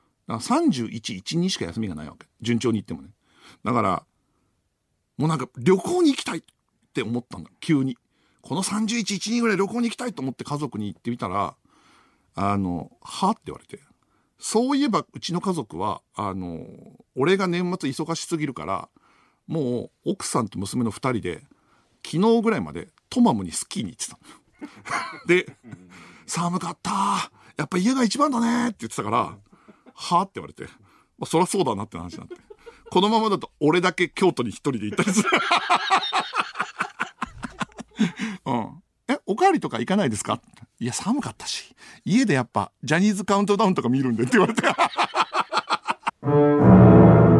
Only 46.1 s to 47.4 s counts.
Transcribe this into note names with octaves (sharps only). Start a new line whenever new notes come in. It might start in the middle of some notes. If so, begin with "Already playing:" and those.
D3
B1 E2 A#2